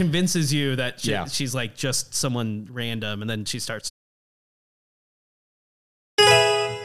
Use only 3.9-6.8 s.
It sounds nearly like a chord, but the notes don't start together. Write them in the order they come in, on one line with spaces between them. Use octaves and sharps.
G#4 G#5 B4 E5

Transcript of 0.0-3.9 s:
convinces you that she, Yeah. she's like just someone random and then she starts